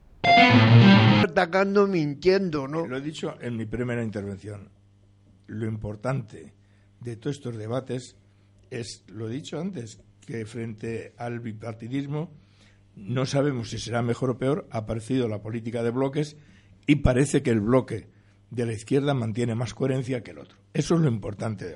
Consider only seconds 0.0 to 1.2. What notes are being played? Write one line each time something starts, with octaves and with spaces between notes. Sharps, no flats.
F5
B3
A2
A#2
G3
A2
G#2